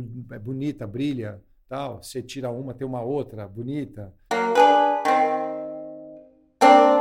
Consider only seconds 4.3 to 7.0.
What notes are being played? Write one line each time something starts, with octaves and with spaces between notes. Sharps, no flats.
F#3 A#3
D4 G#4 B4
D#3 C4
A#3 C4 D4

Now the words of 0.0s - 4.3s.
é bonita, brilha, tal. Você tira uma, tem uma outra bonita,